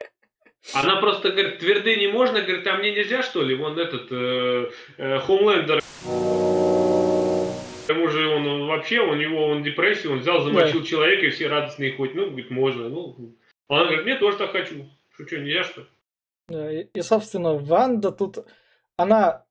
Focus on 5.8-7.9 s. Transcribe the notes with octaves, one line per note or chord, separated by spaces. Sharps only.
G2 B2 D#3 F#3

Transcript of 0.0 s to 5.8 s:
Она просто говорит, тверды не можно, говорит, а мне нельзя что ли? Вон этот э, э, Хомлендер,